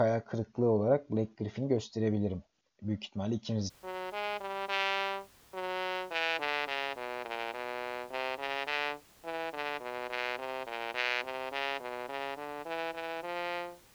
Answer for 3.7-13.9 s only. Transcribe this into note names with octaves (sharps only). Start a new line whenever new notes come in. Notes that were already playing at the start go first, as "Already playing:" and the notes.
F#3
G#3
G3
G3
F#3
E3
D3
C#3
B2
A#2
B2
C3
C#3
D3
E3
D3
B2
B2
C3
A#2
B2
C3
C#3
B2
C#3
D3
E3
E3
F3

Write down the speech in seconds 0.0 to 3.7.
hayal kırıklığı olarak Blake Griffin'i gösterebilirim. Büyük ihtimalle ikimiz